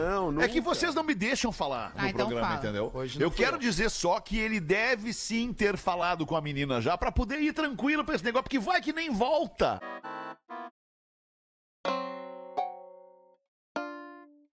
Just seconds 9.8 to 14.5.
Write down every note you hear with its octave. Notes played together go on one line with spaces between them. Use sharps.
G3 B3 E4 C#5 D#5
D#3 A3 C4 E4 A5 F#6
A#3 B3 E4 F4
F#3 C4
C#5 F#5 G5
D4 F4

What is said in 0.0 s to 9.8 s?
Não, não. É que vocês não me deixam falar no Ah, então programa, fala. entendeu? Hoje Eu quero eu. dizer só que ele deve sim ter falado com a menina já pra poder ir tranquilo pra esse negócio, porque vai que nem volta.